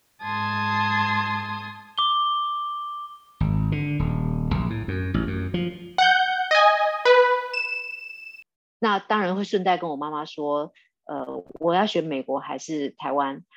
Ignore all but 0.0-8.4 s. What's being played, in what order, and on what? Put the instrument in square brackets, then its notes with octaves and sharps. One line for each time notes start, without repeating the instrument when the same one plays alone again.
[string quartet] G#2 A5 C6 D#6 G#6
[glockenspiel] D6 G7
[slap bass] G#1
D3
D#1
A#1
A2
F#2
A1
F#2
F3
[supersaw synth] F#5 G6
D#5 G#5
B4
E7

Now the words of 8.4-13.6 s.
那当然会顺带跟我妈妈说。呃，我要选美国还是台湾？